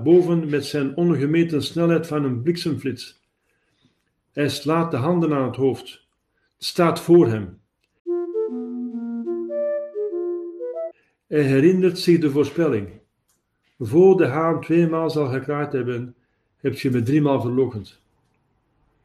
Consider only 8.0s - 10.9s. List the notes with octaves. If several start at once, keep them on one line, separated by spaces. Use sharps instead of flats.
F4
A4
B3
A#3
F4
D5
G#4
F4
B4
E5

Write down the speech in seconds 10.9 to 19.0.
Hij herinnert zich de voorspelling. Voor de haan tweemaal zal gekraaid hebben, heb je me driemaal verloochend.